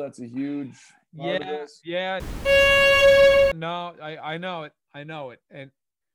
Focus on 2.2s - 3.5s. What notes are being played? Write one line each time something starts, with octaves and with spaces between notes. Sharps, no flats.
C#5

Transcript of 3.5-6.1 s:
No, I I know it. I know it. And